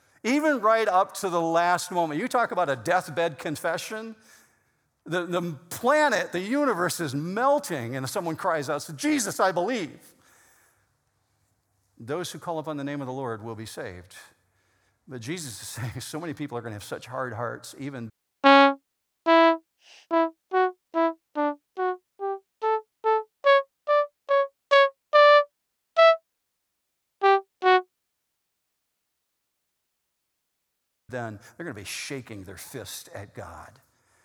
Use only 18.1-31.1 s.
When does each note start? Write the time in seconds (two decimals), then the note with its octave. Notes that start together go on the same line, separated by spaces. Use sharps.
18.44 C#4
19.27 E4
20.12 E4
20.53 F#4
20.95 E4
21.37 D4
21.78 F#4
22.21 G4
22.63 A4
23.05 A4
23.46 C#5
23.88 D5
24.29 C#5
24.72 C#5
25.14 D5
25.98 E5
27.23 G4
27.64 F#4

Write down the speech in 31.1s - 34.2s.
then, they're going to be shaking their fist at God.